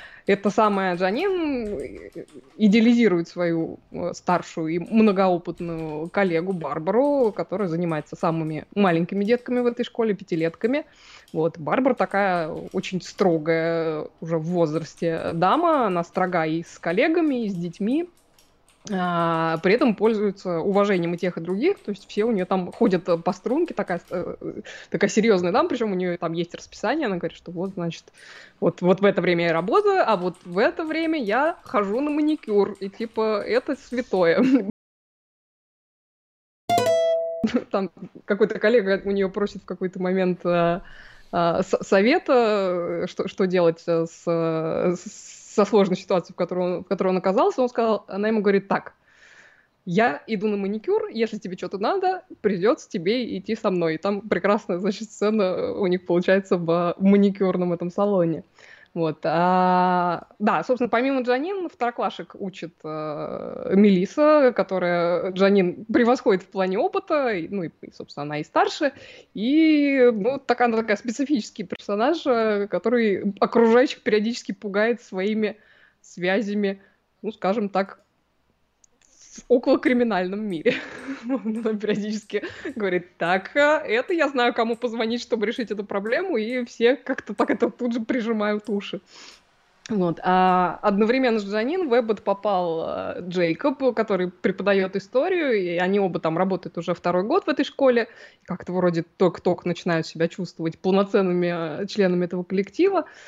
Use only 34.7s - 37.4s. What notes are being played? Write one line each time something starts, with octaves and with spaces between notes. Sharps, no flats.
F5
B4
E5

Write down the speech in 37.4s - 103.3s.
Там какой-то коллега у нее просит в какой-то момент э, э, совета, что, что делать с, со сложной ситуацией, в которой, он, в которой он оказался, он сказал, она ему говорит так, я иду на маникюр, если тебе что-то надо, придется тебе идти со мной. И там прекрасная, значит, сцена у них получается в маникюрном этом салоне. Вот. А, да, собственно, помимо Джанин, второклашек учит э, Мелиса, которая Джанин превосходит в плане опыта, ну и, собственно, она и старше. И ну, такая, она такая специфический персонаж, э, который окружающих периодически пугает своими связями, ну, скажем так, в околокриминальном мире. Она периодически говорит, так, э, это я знаю, кому позвонить, чтобы решить эту проблему, и все как-то так это тут же прижимают уши. Вот. А одновременно с Джанин в Эббот попал э, Джейкоб, который преподает историю, и они оба там работают уже второй год в этой школе, как-то вроде только-только начинают себя чувствовать полноценными э, членами этого коллектива,